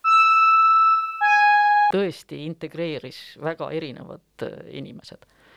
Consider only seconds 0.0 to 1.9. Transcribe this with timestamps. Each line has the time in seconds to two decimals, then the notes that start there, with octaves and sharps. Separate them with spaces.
0.04 E6
1.21 G#5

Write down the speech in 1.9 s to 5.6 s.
tõesti integreeris väga erinevad äh, inimesed